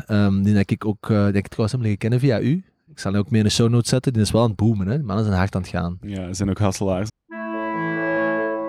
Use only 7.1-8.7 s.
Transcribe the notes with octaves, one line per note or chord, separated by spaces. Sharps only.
A3 E4
A2
E3
A2
A3
A2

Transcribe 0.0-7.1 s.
Ehm, die denk ik ook, eh, denk ik trouwens hem leren kennen via u. Ik zal hem ook mee in de show notes zetten. Die is wel aan het boomen, hè. Die mannen zijn hard aan het gaan. Ja, ze zijn ook hasselaars,